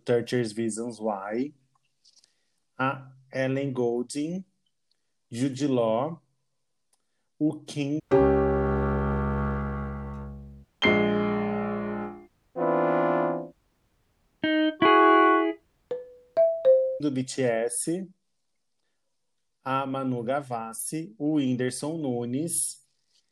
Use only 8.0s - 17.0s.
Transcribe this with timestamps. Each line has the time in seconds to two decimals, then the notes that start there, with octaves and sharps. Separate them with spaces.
8.11 C#2 C#4 G4
10.82 A#1 G#3 C7 G7
12.57 E3 B3 C4 D4 E4 F4
14.44 D#4
14.82 E4 F#4 G#4
15.91 B4
16.37 E5
16.65 C5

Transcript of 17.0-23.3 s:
do BTS. A Manu Gavassi. O Whindersson Nunes.